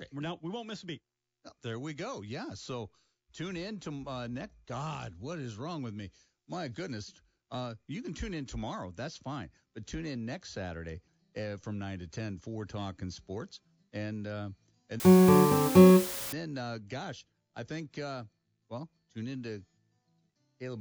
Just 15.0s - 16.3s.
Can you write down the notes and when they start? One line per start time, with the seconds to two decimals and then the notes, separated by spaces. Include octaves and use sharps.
15.05 F#3
15.28 D3
15.51 C4
15.75 F#3